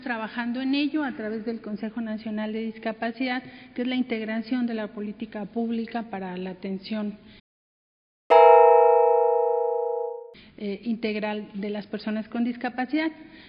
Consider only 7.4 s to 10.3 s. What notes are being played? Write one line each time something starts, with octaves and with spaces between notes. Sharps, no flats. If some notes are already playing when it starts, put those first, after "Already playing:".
A#4 B4 E5 G#5 A#5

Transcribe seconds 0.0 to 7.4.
trabajando en ello a través del Consejo Nacional de Discapacidad, que es la integración de la política pública para la atención